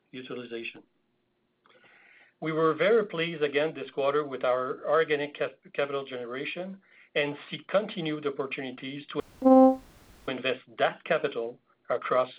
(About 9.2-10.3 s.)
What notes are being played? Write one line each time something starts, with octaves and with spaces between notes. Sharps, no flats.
C4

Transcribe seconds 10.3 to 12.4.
invest that capital across